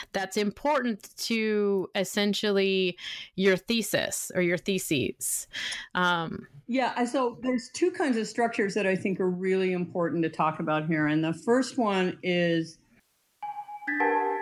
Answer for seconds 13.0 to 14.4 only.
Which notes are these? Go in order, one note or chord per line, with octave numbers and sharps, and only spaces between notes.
G#5
D4 G#6 A6 B6
G4 A#4 B4 F#5 G#5 A5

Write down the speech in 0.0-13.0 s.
That's important to essentially your thesis or your theses. Um, yeah, so there's two kinds of structures that I think are really important to talk about here. And the first one is